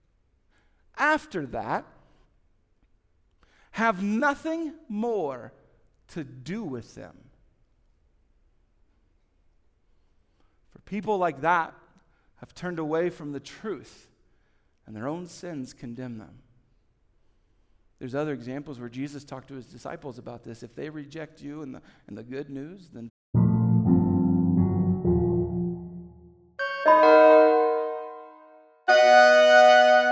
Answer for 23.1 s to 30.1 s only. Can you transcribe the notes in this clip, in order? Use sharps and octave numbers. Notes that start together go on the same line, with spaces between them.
A#2 F3 A3
F#1 G2 F3 C4
G1 C2 F#3
D#1 F3
C#5 G6
D#4 D#5 B5
A#4 F#5 C6
B3 D#5 F#5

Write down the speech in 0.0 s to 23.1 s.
After that, have nothing more to do with them. For people like that have turned away from the truth, and their own sins condemn them. There's other examples where Jesus talked to his disciples about this. If they reject you and the, and the good news, then